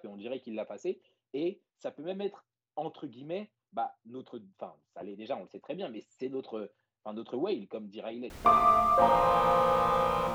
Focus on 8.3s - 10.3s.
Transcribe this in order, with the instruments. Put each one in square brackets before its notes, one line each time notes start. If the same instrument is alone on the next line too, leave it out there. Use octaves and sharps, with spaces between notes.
[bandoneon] A3 [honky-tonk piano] F5 D6 D#6
[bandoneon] A#2 E3 F3 [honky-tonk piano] C5 F5 A#5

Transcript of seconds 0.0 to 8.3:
et on dirait qu'il l'a passé. Et ça peut même être entre guillemets, bah notre, enfin, ça l'est déjà, on le sait très bien, mais c'est notre, enfin, notre whale, comme dit Riley.